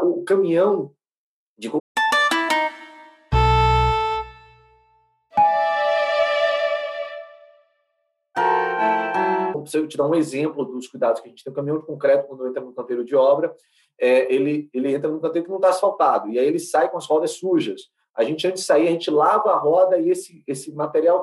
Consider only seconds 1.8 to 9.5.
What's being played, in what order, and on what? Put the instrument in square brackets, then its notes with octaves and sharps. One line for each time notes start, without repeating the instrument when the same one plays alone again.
[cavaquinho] A5
D5
E4
D#4
[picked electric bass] B1 [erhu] A4
[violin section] D5 E5 [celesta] G#5
[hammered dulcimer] F3 A#4 [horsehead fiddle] F#4 A4 [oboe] G5
[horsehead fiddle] A3 E4 [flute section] A5
[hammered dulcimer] F#3 [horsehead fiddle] G3 E4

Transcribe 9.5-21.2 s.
se eu te dar um exemplo dos cuidados que a gente tem, um caminhão de concreto, quando entra no canteiro de obra, é, ele, ele entra no canteiro que não está asfaltado, e aí ele sai com as rodas sujas. A gente, antes de sair, a gente lava a roda e esse, esse material